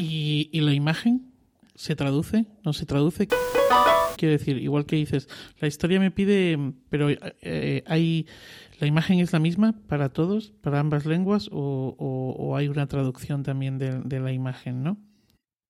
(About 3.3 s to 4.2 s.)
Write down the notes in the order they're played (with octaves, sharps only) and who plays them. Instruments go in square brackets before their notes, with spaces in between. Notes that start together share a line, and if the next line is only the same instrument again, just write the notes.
[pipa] B4
B4 C#5
[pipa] B3 [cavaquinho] D5 B5 D#6
[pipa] B4 E5 C#6